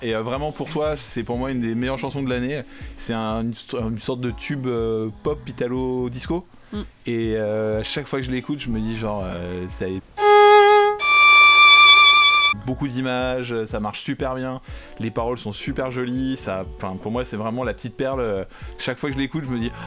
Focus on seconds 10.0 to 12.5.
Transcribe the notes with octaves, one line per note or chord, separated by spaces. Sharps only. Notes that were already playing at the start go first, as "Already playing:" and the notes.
G#4
D6